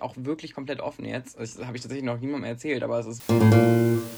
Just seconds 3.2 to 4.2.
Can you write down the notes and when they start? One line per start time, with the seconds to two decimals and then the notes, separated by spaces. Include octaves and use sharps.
3.29 A#2
3.40 A2
3.52 A#2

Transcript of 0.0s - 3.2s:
auch wirklich komplett offen jetzt, das habe ich tatsächlich noch niemandem erzählt, aber es ist